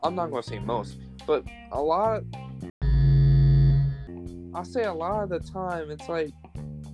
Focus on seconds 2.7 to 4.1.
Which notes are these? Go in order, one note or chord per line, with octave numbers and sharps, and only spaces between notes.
A1 C#3